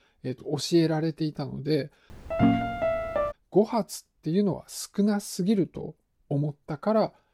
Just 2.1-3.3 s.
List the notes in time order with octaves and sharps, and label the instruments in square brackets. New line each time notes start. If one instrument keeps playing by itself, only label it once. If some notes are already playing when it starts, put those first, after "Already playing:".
[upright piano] E5
[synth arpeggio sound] A#2 F#3 A#3 C#4 [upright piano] F5
[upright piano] F5
E5
D5